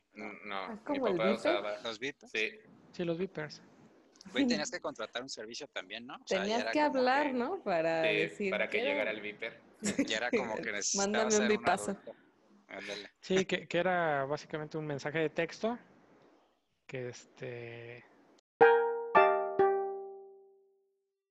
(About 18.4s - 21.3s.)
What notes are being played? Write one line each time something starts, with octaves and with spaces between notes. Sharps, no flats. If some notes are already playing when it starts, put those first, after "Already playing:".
A#4 G5 G#5 A#5
G4 D#5 F5 A5 D6
G4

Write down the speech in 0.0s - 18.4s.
No, no. ¿Es mi como el papá Viper? usaba. ¿Los viste? Sí, Sí, los beepers. Güey, tenías que contratar un servicio también, ¿no? O sea, ya Tenías que hablar, que- ¿no? Para decir. para que "Quiero- llegara el Viper. Ya era como que necesitabas Mándame un bipazo. Ándale. Sí, que, que era básicamente un mensaje de texto que este